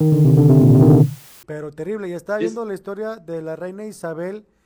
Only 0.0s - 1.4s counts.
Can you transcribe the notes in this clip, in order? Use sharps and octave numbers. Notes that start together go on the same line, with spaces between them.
D#3
D3
C3
D3
C3
A#2
C3
D#3
D3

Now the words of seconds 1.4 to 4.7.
Pero terrible, y está viendo la historia de la reina Isabel.